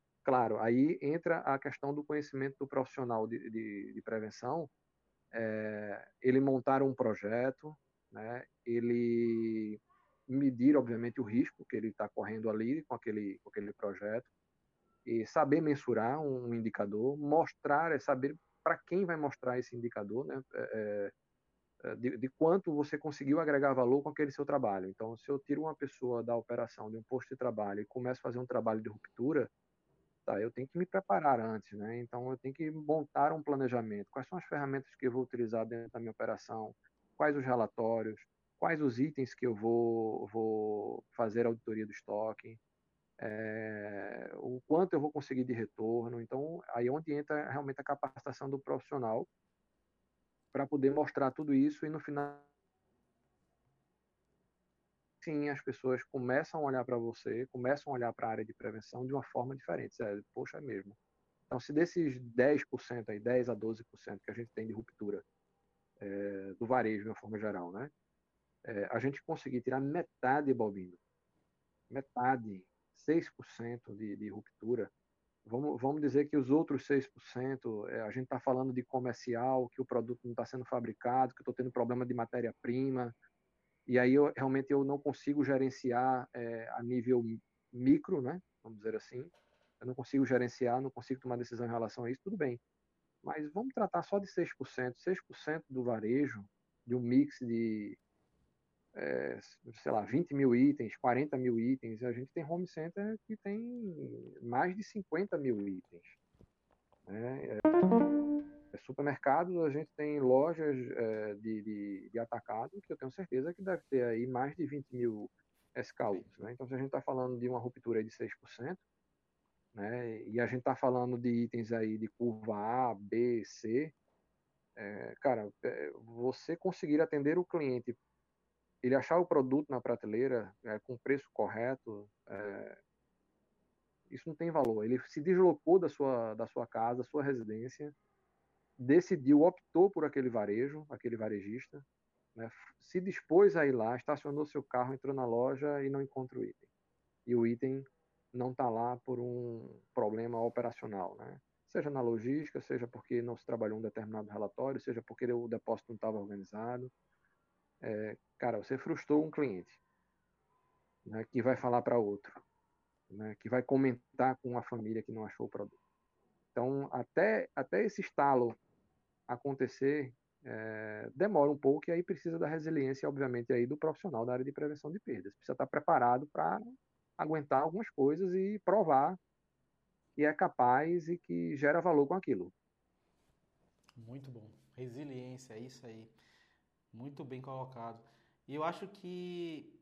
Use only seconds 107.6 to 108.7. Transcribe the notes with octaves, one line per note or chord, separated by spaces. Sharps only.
D#4
F4
F#3
A#3
D4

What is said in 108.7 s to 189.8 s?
É, supermercados, a gente tem lojas é, de, de, de, atacado que eu tenho certeza que deve ter aí mais de 20 mil SKUs. Né? Então, se a gente está falando de uma ruptura de 6%, né? e a gente está falando de itens aí de curva A, B, C, é, cara, é, você conseguir atender o cliente, ele achar o produto na prateleira é, com preço correto, é, isso não tem valor. Ele se deslocou da sua, da sua casa, da sua residência, decidiu, optou por aquele varejo, aquele varejista, né, se dispôs a ir lá, estacionou seu carro, entrou na loja e não encontra o item. E o item não está lá por um problema operacional, né? Seja na logística, seja porque não se trabalhou um determinado relatório, seja porque o depósito não estava organizado. É, cara, você frustrou um cliente, né, que vai falar para outro, né, que vai comentar com a família que não achou o produto. Então, até, até esse estalo acontecer, é, demora um pouco e aí precisa da resiliência, obviamente, aí do profissional da área de prevenção de perdas. Precisa estar preparado para aguentar algumas coisas e provar que é capaz e que gera valor com aquilo. Muito bom. Resiliência, é isso aí. Muito bem colocado. E eu acho que,